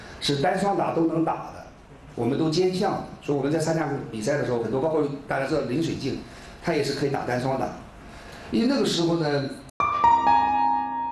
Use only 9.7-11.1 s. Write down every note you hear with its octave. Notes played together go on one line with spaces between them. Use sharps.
D6
A#5
G#5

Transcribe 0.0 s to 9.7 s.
是单双打都能打的，我们都兼项。所以我们在参加比赛的时候，很多包括大家知道林水静，他也是可以打单双打。因为那个时候呢，